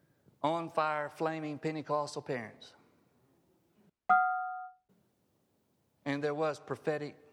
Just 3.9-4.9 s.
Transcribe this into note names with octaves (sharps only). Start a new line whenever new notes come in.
F#5 D#6 F6